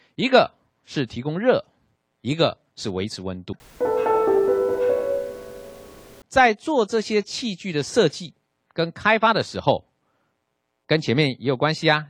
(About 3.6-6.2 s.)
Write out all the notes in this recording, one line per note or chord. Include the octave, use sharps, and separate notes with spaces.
B4
A4
A4
G4
B4
B4
C#5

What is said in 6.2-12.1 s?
在做这些器具的设计跟开发的时候，跟前面也有关系啊。